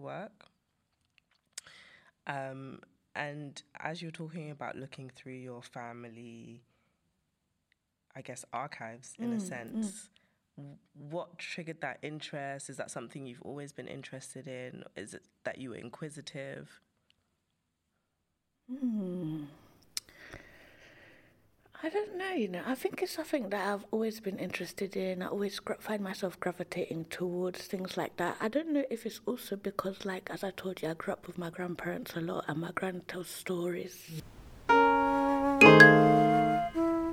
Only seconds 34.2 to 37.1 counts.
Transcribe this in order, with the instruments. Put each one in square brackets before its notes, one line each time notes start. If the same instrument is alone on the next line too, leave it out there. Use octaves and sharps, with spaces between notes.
[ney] C#4 [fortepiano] A#4
[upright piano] D#3 A3 [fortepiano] G#4 C5 [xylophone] D#7
[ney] F5 [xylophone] G#6
[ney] E4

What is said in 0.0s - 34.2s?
work um, and as you're talking about looking through your family i guess archives in mm. a sense what triggered that interest? Is that something you've always been interested in? Is it that you were inquisitive? Hmm. I don't know, you know. I think it's something that I've always been interested in. I always find myself gravitating towards things like that. I don't know if it's also because, like, as I told you, I grew up with my grandparents a lot, and my grand tells stories, mm.